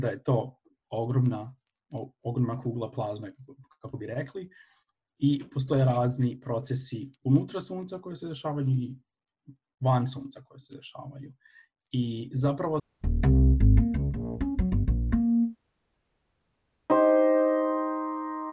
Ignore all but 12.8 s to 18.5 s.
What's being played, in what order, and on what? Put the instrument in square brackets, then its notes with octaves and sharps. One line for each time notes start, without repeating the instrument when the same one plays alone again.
[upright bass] D#1
C2
G#1
A#3
C#2
A#1
C#4
F#3
G1
A#1
A#3
[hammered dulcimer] D#4 G4 C5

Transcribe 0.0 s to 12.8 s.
da je to ogromna, ogromna kugla plazme, kako bi rekli, i postoje razni procesi unutra sunca koje se dešavaju i van sunca koje se dešavaju. I zapravo